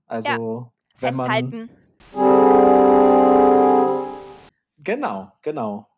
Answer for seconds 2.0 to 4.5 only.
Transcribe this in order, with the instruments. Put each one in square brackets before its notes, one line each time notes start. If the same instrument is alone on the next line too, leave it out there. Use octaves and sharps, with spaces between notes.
[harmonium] D3 G3 C4 G#4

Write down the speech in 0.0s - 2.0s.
Also ja, wenn man.